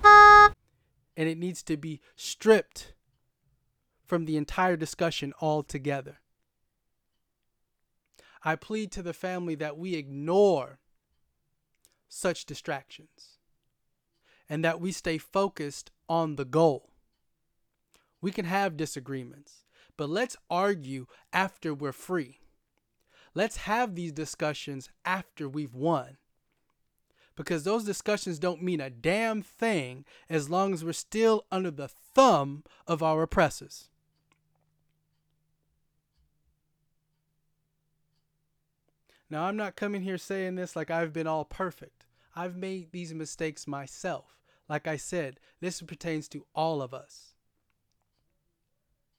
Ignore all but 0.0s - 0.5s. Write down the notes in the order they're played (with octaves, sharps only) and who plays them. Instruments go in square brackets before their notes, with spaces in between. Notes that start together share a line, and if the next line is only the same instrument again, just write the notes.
[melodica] G#4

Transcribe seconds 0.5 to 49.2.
And it needs to be stripped from the entire discussion altogether. I plead to the family that we ignore such distractions and that we stay focused on the goal. We can have disagreements, but let's argue after we're free. Let's have these discussions after we've won. Because those discussions don't mean a damn thing as long as we're still under the thumb of our oppressors. Now, I'm not coming here saying this like I've been all perfect. I've made these mistakes myself. Like I said, this pertains to all of us.